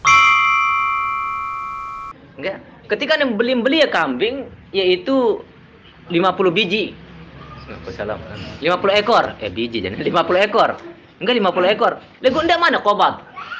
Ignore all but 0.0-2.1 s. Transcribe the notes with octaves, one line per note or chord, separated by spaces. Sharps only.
C#6 D#6 E6 C7 D7 F#7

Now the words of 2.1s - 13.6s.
enggak ketika dia beli beli ya kambing yaitu 50 biji. Salam. 50 ekor. Eh biji jadi 50 ekor. Enggak 50 ekor. Lego ndak mana kobat?